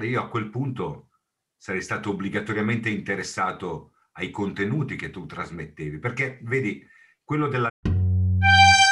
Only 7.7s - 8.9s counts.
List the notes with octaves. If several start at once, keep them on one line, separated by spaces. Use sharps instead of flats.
F#2
G5 G6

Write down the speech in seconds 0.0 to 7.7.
io a quel punto sarei stato obbligatoriamente interessato ai contenuti che tu trasmettevi, perché vedi, quello della